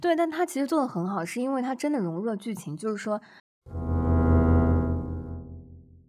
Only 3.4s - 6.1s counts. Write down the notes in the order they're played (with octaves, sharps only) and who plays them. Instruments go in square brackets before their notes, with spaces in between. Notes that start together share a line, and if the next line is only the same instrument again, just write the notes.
[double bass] F1 E2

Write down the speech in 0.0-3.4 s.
对，但他其实做的很好，是因为他真的融入了剧情。就是说，